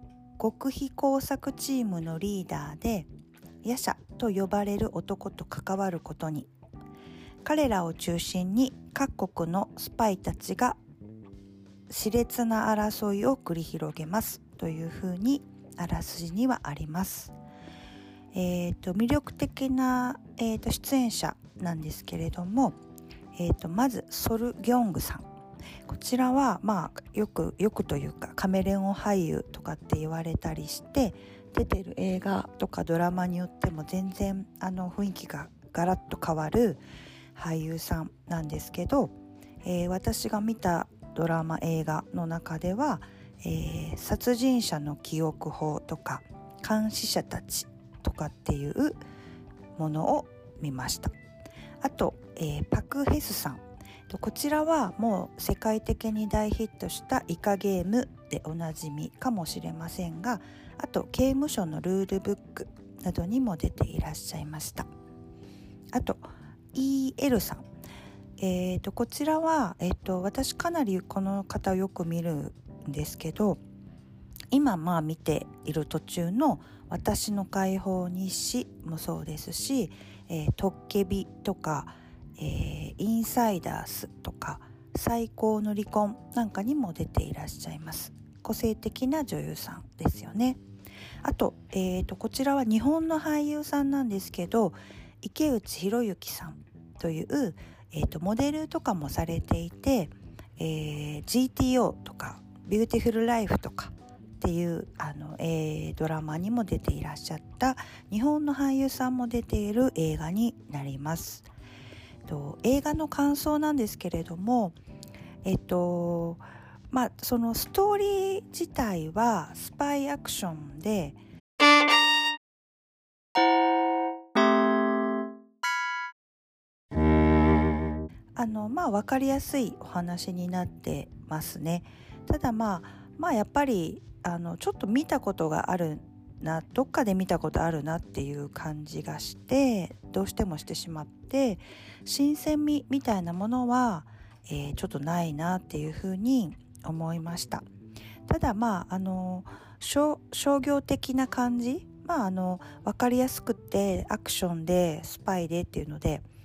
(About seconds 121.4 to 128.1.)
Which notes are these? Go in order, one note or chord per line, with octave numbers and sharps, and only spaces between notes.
D4
A#5
E4 C5 F#5 A#5
A3 C4 G4 E5 C6 G#6
B5 F6 G#6 B6 C#7
D#2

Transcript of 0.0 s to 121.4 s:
極秘工作チームのリーダーでヤシャと呼ばれる男と関わることに。彼らを中心に各国のスパイたちが熾烈な争いを繰り広げますというふうにあらすじにはあります。えっ、ー、と魅力的な、えーと、出演者なんですけれども、えっ、ー、とまずソル・ギョングさんこちらはまあよくよくというかカメレオン俳優とかって言われたりして出てる映画とかドラマによっても全然あの雰囲気がガラッと変わる俳優さんなんですけど、えー、私が見たドラマ映画の中では、えー、殺人者の記憶法とか監視者たちとかっていうものを見ました。あと、えー、パク・ヘスさん。こちらはもう世界的に大ヒットしたイカゲームでおなじみかもしれませんがあと刑務所のルールブックなどにも出ていらっしゃいました。あと EL さん。えっ、ー、と、こちらは、えっ、ー、と、私かなりこの方をよく見るんですけど、今まあ見ている途中の私の解放日誌もそうですし、えー、トッケビとか、えー、インサイダースとか、最高の離婚なんかにも出ていらっしゃいます。個性的な女優さんですよね。あと、えっ、ー、と、こちらは日本の俳優さんなんですけど、池内博之さんという、えーと、モデルとかもされていて、えー、GTO とかビューティフルライフとか っていうあの、えー、ドラマにも出ていらっしゃった日本の俳優さんも出ている映画になります。と映画の感想なんですけれども、えっと、まあ、そのストーリー自体はスパイアクションで、